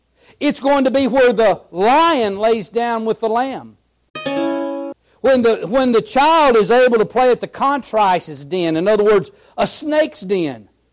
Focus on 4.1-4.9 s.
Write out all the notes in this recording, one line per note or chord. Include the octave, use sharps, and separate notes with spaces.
D#5
C#4
E4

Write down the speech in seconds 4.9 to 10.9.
When the, when the child is able to play at the cockatrice's den, in other words, a snake's den.